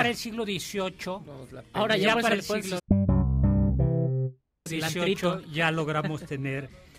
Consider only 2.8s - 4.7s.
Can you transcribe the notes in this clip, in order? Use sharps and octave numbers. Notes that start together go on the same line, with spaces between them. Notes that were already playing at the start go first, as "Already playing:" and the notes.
G2 G3
C2 F#2 F#3
D2 G2 G3
C3 E3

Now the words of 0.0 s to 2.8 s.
para el siglo XVIII, Ahora ya para el siglo.